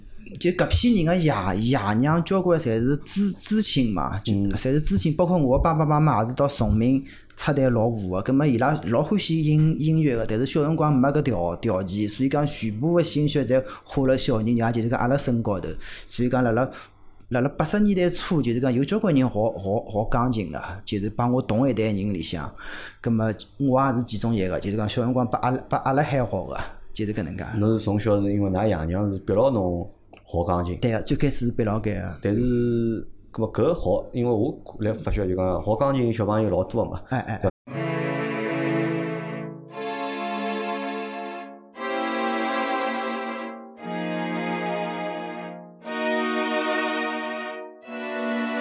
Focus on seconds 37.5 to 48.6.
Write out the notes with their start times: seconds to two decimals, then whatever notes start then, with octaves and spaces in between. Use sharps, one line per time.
37.70 C#3 E3 A3
39.73 G#3 C#4 F4 A4
41.77 A#3 C#4 E4 G4 C5
43.81 F3 A#3 D#4 G#4
45.83 A#3 D#4 F#4 A#4 D#5
47.86 A#3 D4 F#4 B4 E5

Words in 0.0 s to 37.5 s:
就搿批人个爷爷娘交关侪是知知青嘛，就侪是知青，包括我爸爸妈妈也是到崇明出台老户个，葛末伊拉老欢喜音音乐个，但是小辰光没搿条条件，所以讲全部个心血侪花辣小人，也就是讲阿拉身高头，所以讲辣辣辣辣八十年代初，就是讲有交关人学学学钢琴了，就是帮我同一代人里向，葛末我也是其中一个，就是讲小辰光把阿拉把阿拉喊学个，就是搿能介。侬是从小是因为㑚爷娘是逼牢侬学钢琴，对个，最开始是背牢盖个。但是，咁么搿学，因为我来发觉就讲学钢琴小朋友老多个嘛，哎哎哎对？